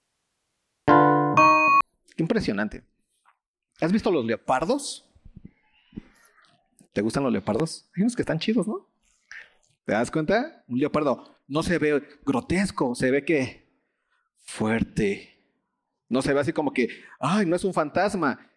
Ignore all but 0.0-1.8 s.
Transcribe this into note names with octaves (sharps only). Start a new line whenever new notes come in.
D3 F4 B4
D#4 C#6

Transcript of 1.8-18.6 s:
Impresionante. ¿Has visto los leopardos? ¿Te gustan los leopardos? Hay unos que están chidos, ¿no? ¿Te das cuenta? Un leopardo no se ve grotesco, se ve que fuerte. No se ve así como que, ay, no es un fantasma.